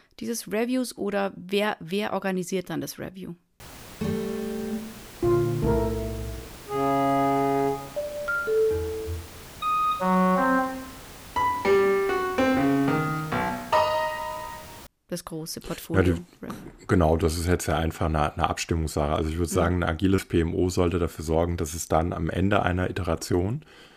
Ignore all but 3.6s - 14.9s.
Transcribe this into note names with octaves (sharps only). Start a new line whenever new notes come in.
G3 A3
A#2 D3 F4
B1 A2 A3 E4 A#4
C#3 G#4
D5
F6
A4
E2
D#6
F#3
C4
B5
G3
F#4
C4
C#3
D#3
B1
D#5 A#5 B5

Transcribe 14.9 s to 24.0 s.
Das große Portfolio. Ja, die, genau, das ist jetzt ja einfach eine, eine Abstimmungssache. Also ich würde sagen, ein agiles PMO sollte dafür sorgen, dass es dann am Ende einer Iteration